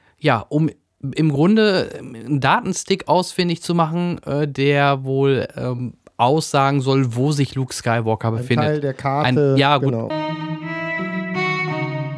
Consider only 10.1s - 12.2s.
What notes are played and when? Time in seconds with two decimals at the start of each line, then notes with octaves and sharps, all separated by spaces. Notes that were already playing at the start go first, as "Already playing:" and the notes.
Already playing: D#3 D#4
10.29 E3
10.64 E4
10.99 F#3
11.35 D#3 F#4
11.71 C#3 D#4